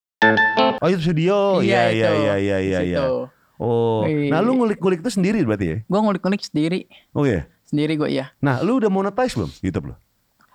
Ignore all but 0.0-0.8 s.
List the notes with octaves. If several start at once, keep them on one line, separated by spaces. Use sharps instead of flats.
A2 A5
A5
A3 C4